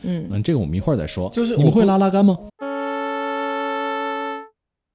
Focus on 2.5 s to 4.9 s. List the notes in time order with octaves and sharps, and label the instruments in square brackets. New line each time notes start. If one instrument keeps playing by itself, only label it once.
[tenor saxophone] C#4 [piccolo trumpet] A4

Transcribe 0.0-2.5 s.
嗯这个我们一会儿再说。就是你们会拉拉杆吗？